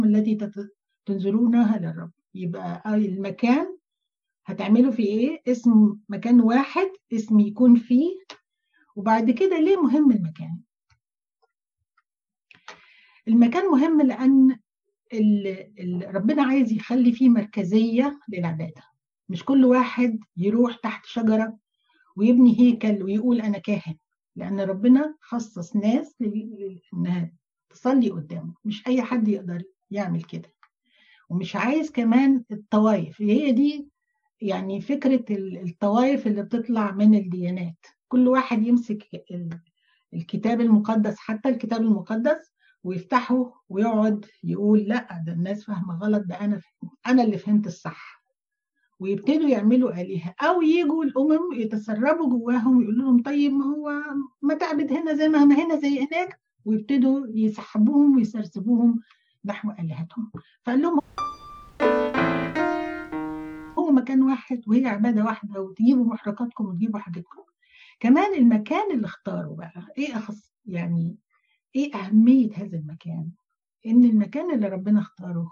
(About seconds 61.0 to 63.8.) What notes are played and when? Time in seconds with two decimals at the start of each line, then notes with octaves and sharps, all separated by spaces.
61.18 D6
61.80 A3 B3 D4
62.14 E2 A2 C4
62.55 D#4 F4
63.12 D#3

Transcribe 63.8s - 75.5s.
هو مكان واحد وهي عبادة واحدة وتجيبوا محرقاتكم وتجيبوا حاجتكم. كمان المكان اللي اختاره بقى إيه أخص يعني إيه أهمية هذا المكان؟ إن المكان اللي ربنا اختاره